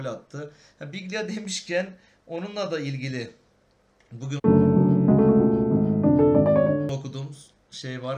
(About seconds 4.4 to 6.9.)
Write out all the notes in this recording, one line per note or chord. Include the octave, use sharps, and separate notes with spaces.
F#1 F#2 D3 A3
F#1 F#2 D3
D2 C#3 G#3
A3
A3
C#2 B2
G#1 G#2
F1 F2 D3 D4
A4
G#1 G#2 D5
D5
C#5
D3 C#5